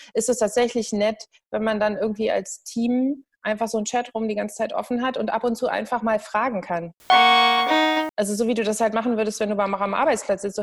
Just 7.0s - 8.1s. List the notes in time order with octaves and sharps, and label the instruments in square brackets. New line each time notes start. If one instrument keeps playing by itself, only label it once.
[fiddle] A#3 C#6 [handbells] F#5
[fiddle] D#4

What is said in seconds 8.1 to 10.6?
Also so wie du das halt machen würdest, wenn du mal am Arbeitsplatz sitzt, so